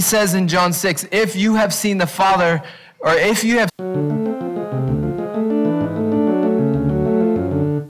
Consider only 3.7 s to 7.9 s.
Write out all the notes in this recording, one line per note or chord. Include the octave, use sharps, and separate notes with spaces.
F#3
D3
A3
C4
F3
G#3
C3
D2
F3
G#3
A3
D4
E3
G#2
A3
D4
F#3
A3
C#3
D2
F#3
A3
F3
F#2
D3